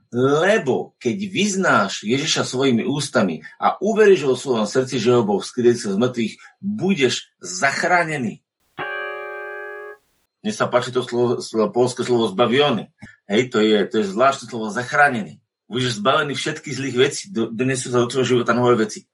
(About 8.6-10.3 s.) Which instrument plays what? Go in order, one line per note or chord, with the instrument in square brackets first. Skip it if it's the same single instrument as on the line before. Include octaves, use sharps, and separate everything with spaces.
[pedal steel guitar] F#4 G#4 C#5 D5 G5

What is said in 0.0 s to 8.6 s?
Lebo keď vyznáš Ježiša svojimi ústami a uveríš vo svojom srdci, že ho Boh vzkriedil z mŕtvych, budeš zachránený.